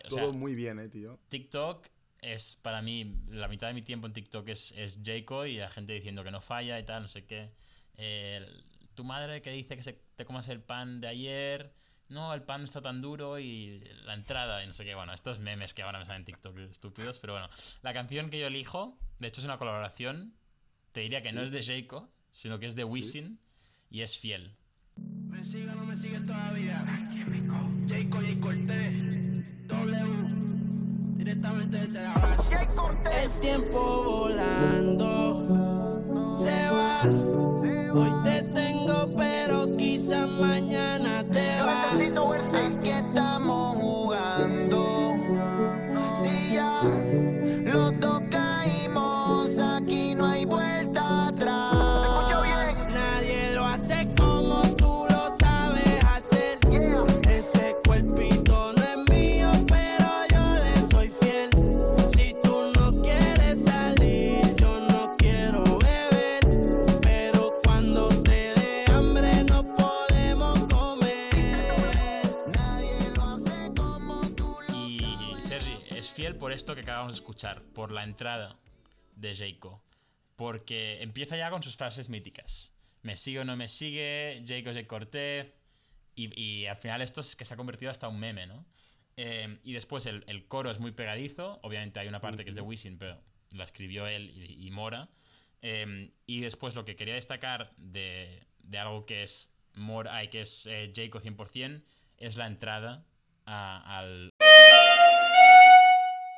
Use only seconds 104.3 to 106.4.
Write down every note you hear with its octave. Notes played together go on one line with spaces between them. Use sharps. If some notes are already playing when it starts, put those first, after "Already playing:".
D#5
F5
F5
F#5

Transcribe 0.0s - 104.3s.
O Todo muy bien, eh, tío. TikTok es para mí, la mitad de mi tiempo en TikTok es, es Jayco y la gente diciendo que no falla y tal, no sé qué. Eh, tu madre que dice que se, te comas el pan de ayer. No, el pan no está tan duro y la entrada y no sé qué. Bueno, estos memes que ahora me salen en TikTok estúpidos, pero bueno. La canción que yo elijo, de hecho es una colaboración, te diría que no es de Jayco, sino que es de Wisin y es fiel. ¿Me sigue o no me sigue todavía? Jayco, Jay Cortés, W, directamente desde la base. El tiempo volando se va. Hoy te tengo, pero quizás mañana te vas. Aquí estamos jugando. Si ya los dos por esto que acabamos de escuchar, por la entrada de Jayco. Porque empieza ya con sus frases míticas. Me sigue o no me sigue, Jayco Jay Cortez. Y, y al final esto es que se ha convertido hasta un meme, ¿no? Eh, y después el, el coro es muy pegadizo. Obviamente hay una parte que es de Wisin, pero la escribió él y, y Mora. Eh, y después lo que quería destacar de, de algo que es Mora, ay, que es eh, Jayco 100%, es la entrada a- al,